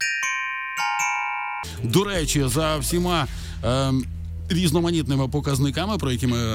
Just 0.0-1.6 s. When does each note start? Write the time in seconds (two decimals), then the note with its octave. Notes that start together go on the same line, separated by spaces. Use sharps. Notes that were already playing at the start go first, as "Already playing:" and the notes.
0.01 G6 A6 A#6 D7 D#7 F7
0.23 C6 C#7 D7
0.77 G#5 A#5 C6 F6 C#7 F7
0.99 B5 C#7 D7 E7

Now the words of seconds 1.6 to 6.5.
До речі, за всіма. Ем... Різноманітними показниками, про які ми